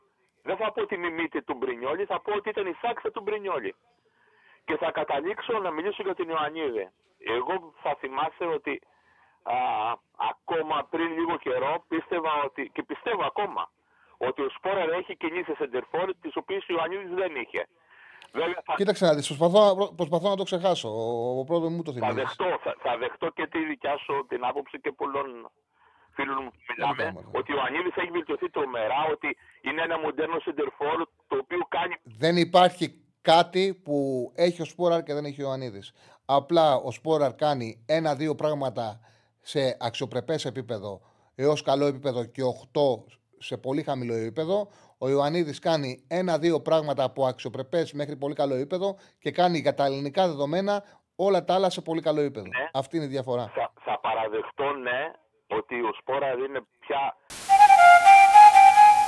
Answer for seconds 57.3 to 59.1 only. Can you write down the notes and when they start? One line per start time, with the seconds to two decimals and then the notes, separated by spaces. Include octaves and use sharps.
57.49 G5
57.59 G#5
57.68 G5
57.77 F5
58.05 G5
58.33 G#5
58.54 G5
58.75 G#5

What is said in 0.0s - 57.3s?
Δεν θα πω ότι μιμείται του Μπρινιόλη, θα πω ότι ήταν η σάξα του Μπρινιόλη. Και θα καταλήξω να μιλήσω για την Ιωαννίδη. Εγώ θα θυμάσαι ότι α, ακόμα πριν λίγο καιρό πίστευα ότι, και πιστεύω ακόμα ότι ο Σπόρερ έχει κινήσει σεντερφόρ τις οποίες ο Ιωαννίδης δεν είχε. Βέβαια θα, Κοίταξε να δεις, προσπαθώ, να- προσπαθώ να το ξεχάσω. Ο, ο πρώτος μου το θα, θυμίζει. δεχτώ, θα, θα δεχτώ και τη δικιά σου την άποψη και πολλών φίλων μου που μιλάμε ότι ο Ιωαννίδης έχει βελτιωθεί τρομερά, ότι είναι ένα μοντέρνο σεντερφόρ το οποίο κάνει Δεν υπάρχει κάτι που έχει ο Σπόραρ και δεν έχει ο Ιωαννίδη. Απλά ο Σπόραρ κάνει ένα-δύο πράγματα σε αξιοπρεπές επίπεδο έως καλό επίπεδο και 8 σε πολύ χαμηλό επίπεδο. Ο Ιωαννίδης κάνει ένα-δύο πράγματα από αξιοπρεπές μέχρι πολύ καλό επίπεδο και κάνει για τα ελληνικά δεδομένα όλα τα άλλα σε πολύ καλό επίπεδο. Αυτή είναι η διαφορά. θα, θα παραδεχτώ ναι ότι ο Σπόρα είναι πια